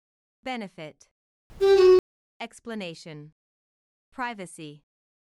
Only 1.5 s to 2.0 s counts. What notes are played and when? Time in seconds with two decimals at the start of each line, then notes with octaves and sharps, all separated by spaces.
1.61 G4
1.77 F#4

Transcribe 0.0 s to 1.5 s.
Benefit